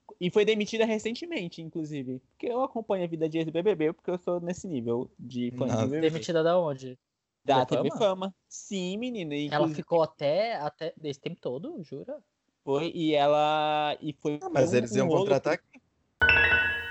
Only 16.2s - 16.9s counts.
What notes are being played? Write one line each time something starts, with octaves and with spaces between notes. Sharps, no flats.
F#6
E7
G#6
A#6
F#6